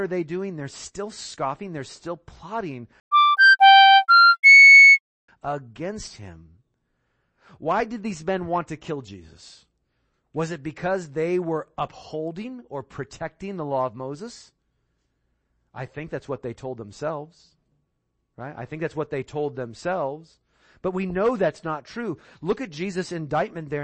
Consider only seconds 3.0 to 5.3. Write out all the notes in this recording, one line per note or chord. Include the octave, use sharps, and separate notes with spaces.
D6
G6
G5
F6
C#7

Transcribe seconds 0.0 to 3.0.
are they doing? They're still scoffing. They're still plotting